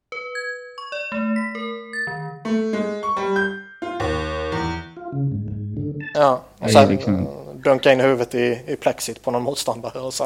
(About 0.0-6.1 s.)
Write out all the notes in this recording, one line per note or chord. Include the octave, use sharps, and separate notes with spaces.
B4
G#6
C#6
D5
A3
B6
A#4
A6
D#3
A3
G#3
C#6
G3
G6
F4
D#2
E2
F4
C#3
G#2
G#2
D3
A5